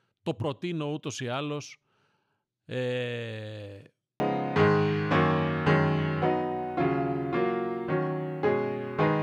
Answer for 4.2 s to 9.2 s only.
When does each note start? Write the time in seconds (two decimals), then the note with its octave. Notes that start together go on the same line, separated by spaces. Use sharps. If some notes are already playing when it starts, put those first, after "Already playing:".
Already playing: C#3 F3 G#3 B3 D#4
4.56 G#2 D#3 G#3
5.11 F#2 D#3 A#3 C#4
5.66 F#2 D#3 G#3 C#4
6.22 F#3 B3 D#4
6.77 D#2 C#3 F#3 C#4 F4
7.33 F#3 A#3 F4
7.88 D#3 F#3 C#4
8.43 B2 G#3 C#4 G#4
8.98 D#3 G#3 D#4 G#4 B4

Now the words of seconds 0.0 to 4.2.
το προτείνω ούτως ή άλλως ε,